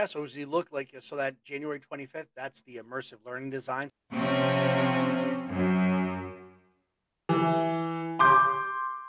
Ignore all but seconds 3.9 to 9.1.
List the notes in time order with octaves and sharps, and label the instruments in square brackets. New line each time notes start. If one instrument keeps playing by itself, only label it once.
[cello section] C3 F3 C4 C#4
F#2
[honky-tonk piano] E3
C6 D6 G6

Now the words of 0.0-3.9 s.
So as you look like, so that January 25th, that's the immersive learning design.